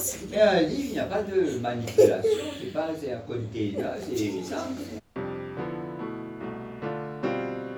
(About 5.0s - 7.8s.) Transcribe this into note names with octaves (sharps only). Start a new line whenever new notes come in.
F2 C3 G3 D4
D3 F3 B3 E4
B2 A3 E4
C2 B2 A3
D3 A3 D4 F4
B2 G3 C4 F4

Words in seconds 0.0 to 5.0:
Mais un livre, il n'y a pas de manipulation. C'est pas, c'est un container, c'est ça.